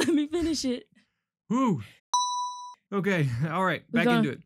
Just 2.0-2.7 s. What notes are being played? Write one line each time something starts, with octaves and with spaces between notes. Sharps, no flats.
B5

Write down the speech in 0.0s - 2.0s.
Let me finish it. Woo.